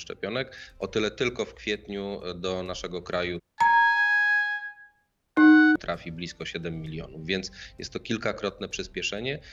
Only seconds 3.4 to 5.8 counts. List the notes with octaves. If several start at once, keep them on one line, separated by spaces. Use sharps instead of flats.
G#5 A#5
D#4 F#5